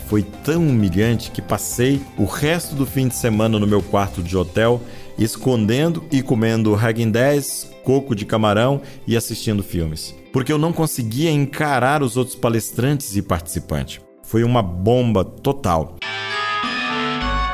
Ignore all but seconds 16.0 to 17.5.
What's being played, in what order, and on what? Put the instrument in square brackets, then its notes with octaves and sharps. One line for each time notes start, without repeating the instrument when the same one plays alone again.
[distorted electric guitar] E4 A4 [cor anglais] G4
[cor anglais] G#4 [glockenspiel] G#6 A#6 F7
[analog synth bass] B3 [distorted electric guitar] C4 D#5 [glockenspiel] D6 A6 D#7
[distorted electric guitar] D2 D3 [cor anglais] A4
[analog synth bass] G#1 [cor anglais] C#5 [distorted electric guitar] F#5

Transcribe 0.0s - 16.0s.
Foi tão humilhante que passei o resto do fim de semana no meu quarto de hotel, escondendo e comendo Hagen 10, coco de camarão e assistindo filmes. Porque eu não conseguia encarar os outros palestrantes e participantes. Foi uma bomba total.